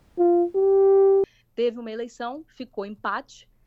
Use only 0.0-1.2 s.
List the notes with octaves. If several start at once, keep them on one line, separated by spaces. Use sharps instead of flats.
F4
G4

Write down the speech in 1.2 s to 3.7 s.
Teve uma eleição, ficou empate,